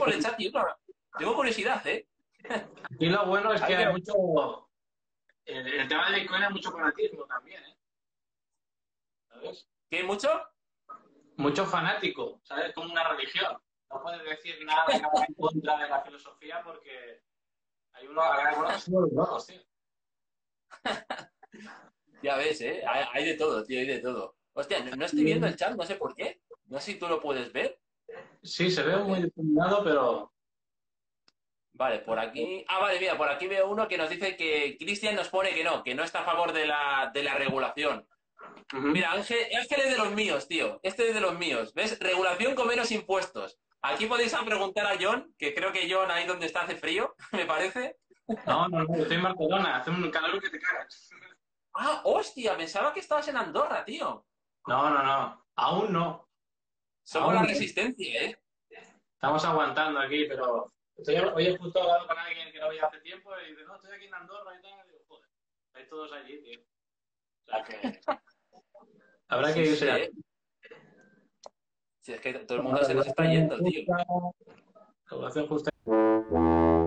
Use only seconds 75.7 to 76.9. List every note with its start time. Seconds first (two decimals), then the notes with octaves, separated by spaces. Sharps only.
75.88 A2
76.32 E2